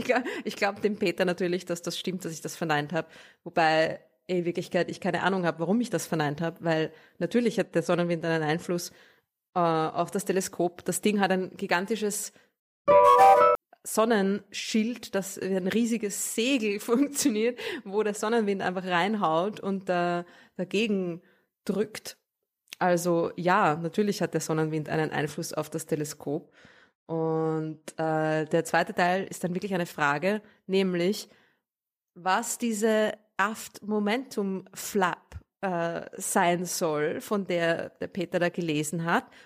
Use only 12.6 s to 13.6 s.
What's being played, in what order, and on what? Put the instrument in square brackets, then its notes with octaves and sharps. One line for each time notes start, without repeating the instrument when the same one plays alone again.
[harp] B4 D5
[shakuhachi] C#6
[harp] D#5 A6 [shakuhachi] G5
[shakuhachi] B4 [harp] E6 C#7